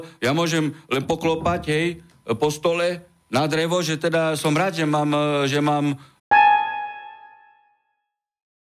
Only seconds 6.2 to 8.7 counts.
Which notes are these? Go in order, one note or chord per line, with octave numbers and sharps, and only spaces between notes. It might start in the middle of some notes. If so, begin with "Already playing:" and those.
G#5 A5